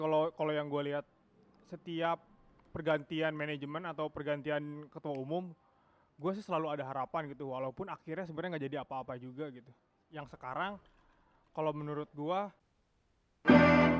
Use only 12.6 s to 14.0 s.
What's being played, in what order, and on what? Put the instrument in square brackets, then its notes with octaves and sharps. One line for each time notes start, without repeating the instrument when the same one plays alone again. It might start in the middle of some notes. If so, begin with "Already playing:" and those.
[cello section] E2 D4 [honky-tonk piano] B2 G6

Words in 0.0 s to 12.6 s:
kalau kalau yang gue lihat setiap pergantian manajemen atau pergantian ketua umum, gue sih selalu ada harapan gitu. Walaupun akhirnya sebenarnya nggak jadi apa-apa juga gitu. Yang sekarang kalau menurut gue